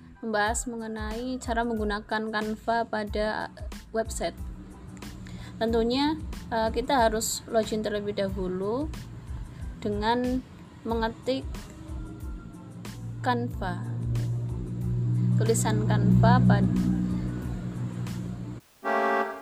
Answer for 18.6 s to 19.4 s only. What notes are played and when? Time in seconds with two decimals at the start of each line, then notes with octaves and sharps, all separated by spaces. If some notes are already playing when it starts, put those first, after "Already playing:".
18.84 A3 A#3 C#4 G4